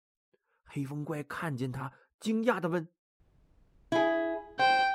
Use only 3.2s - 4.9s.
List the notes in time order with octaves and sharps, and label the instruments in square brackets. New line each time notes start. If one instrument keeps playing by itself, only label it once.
[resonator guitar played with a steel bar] E4 G#4
[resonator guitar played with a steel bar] C5 [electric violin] G5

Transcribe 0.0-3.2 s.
黑风怪看见他，惊讶的问